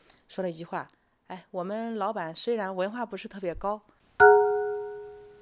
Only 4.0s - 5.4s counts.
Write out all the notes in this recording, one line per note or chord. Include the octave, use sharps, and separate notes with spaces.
G#4 F#5 A#5 F6 F#6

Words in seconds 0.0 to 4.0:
说了一句话。哎，我们老板虽然文化不是特别高，